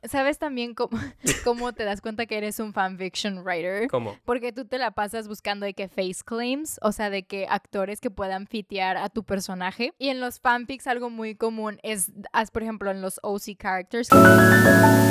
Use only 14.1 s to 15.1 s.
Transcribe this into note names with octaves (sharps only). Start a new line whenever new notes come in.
A2 F#3 C#4 E6
F#6
G#6
A6
A2 F#3 C#4 G#6
A5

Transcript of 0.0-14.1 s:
¿Sabes también cómo, cómo te das cuenta que eres un fanfiction writer? ¿Cómo? Porque tú te la pasas buscando de que face claims, o sea, de que actores que puedan fitear a tu personaje. Y en los fanfics algo muy común es, as, por ejemplo, en los OC characters,